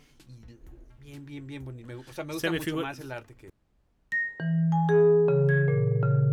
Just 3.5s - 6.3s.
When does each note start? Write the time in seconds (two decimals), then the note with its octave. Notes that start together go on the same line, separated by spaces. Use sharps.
4.12 A#6
4.40 E3
4.72 G#5
4.89 G#4
5.28 C#3
5.49 G#6
5.68 A#2
6.03 C#3